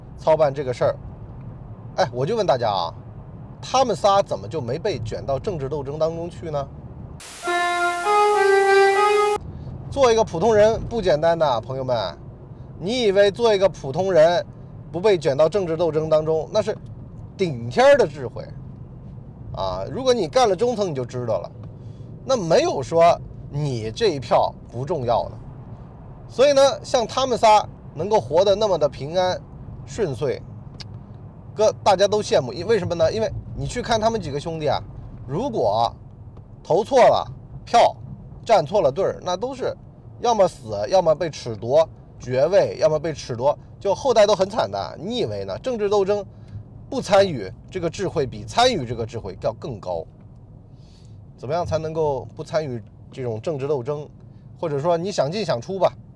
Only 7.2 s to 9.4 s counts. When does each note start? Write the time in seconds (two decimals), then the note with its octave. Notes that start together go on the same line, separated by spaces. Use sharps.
7.44 F4
8.04 G#4
8.35 G4
8.66 G4
8.97 G#4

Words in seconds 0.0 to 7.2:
操办这个事儿。哎，我就问大家啊，他们仨怎么就没被卷到政治斗争当中去呢？